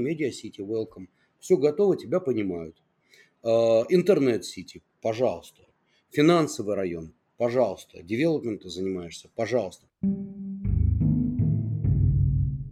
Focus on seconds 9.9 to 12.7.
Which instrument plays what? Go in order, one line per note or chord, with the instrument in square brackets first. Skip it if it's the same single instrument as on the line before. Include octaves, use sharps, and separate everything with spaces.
[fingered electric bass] G3
G#1 D#2
D#3 A3 B3 D4
A2 D#3
F#1 B1 G2 C#3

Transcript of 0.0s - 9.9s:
медиа-сити, welcome. Все готово, тебя понимают. А, интернет-сити, пожалуйста. Финансовый район, пожалуйста. Девелопментом занимаешься, пожалуйста.